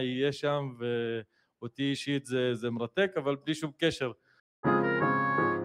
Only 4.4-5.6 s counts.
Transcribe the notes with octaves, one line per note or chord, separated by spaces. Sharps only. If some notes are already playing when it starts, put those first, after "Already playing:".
C#3 F3 G#3 C4 F4 G#4
A#4
C#3 F3 G#3 C4 F4 C#5
G#2 F3 G#3 C4